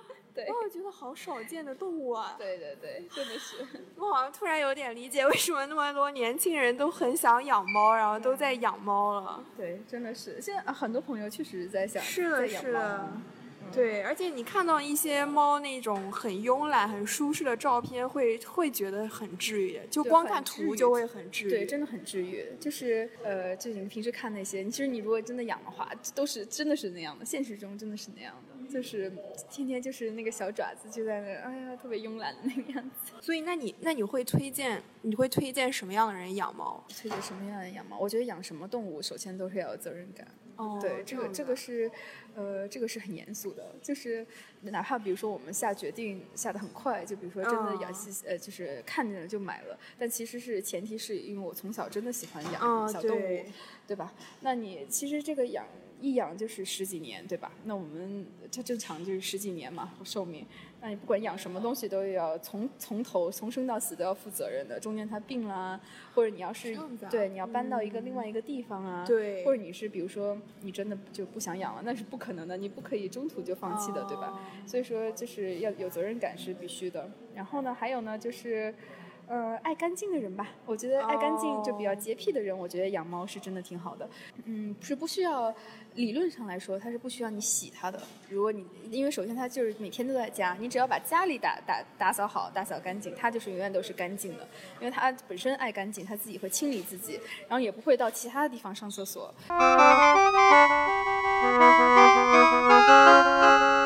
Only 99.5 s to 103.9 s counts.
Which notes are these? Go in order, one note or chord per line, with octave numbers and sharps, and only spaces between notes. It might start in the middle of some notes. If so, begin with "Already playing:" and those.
Already playing: F4
C4 D6 E6
D4 D6 E6
C#6 D#6
D4
C6 D6
G4 D6
D#6
G4 C6 D6
D4 B5 C#6
D4
G4
G4
G4
B3
E4 B5 C#6
B3
G4 C6 D6
B3
E4 C#6 D#6
B3
G#4 D#6 F6
C#4 E6 F#6
F4 F6 G6
C#4
G#4 E6 F#6
C#4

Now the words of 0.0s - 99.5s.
对。我觉得好少见的动物啊。对对对，真的是。我好像突然有点理解为什么那么多年轻人都很想养猫，然后都在养猫了。对，真的是。现在很多朋友确实在想是的，是的。对，而且你看到一些猫那种很慵懒、很舒适的照片，会会觉得很治愈，就光看图就会很治愈。对，真的很治愈。就是呃，就你平时看那些，其实你如果真的养的话，都是真的是那样的，现实中真的是那样的，就是天天就是那个小爪子就在那，哎呀，特别慵懒的那个样子。所以，那你那你会推荐你会推荐什么样的人养猫？推荐什么样的人养猫？我觉得养什么动物，首先都是要有责任感。哦，对，这个这个是呃，这个是很严肃的。就是哪怕比如说我们下决定下的很快，就比如说真的养西呃，就是看见了就买了，但其实是前提是因为我从小真的喜欢养小动物，对吧？那你其实这个养。一养就是十几年，对吧？那我们它正常就是十几年嘛，寿命。那你不管养什么东西，都要从从头从生到死都要负责任的。中间它病啦，或者你要是对你要搬到一个另外一个地方啊，对，或者你是比如说你真的就不想养了，那是不可能的，你不可以中途就放弃的，对吧？所以说就是要有责任感是必须的。然后呢，还有呢就是。呃，爱干净的人吧，我觉得爱干净就比较洁癖的人，我觉得养猫是真的挺好的。嗯，是不需要，理论上来说，它是不需要你洗它的。如果你，因为首先它就是每天都在家，你只要把家里打打打扫好、打扫干净，它就是永远都是干净的。因为它本身爱干净，它自己会清理自己，然后也不会到其他的地方上厕所，